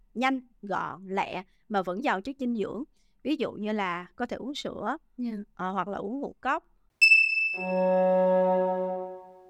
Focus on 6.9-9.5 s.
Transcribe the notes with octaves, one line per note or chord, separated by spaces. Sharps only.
E7
F#3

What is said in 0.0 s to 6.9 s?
nhanh gọn lẹ mà vẫn giàu chất dinh dưỡng ví dụ như là có thể uống sữa yeah. uh, hoặc là uống ngũ cốc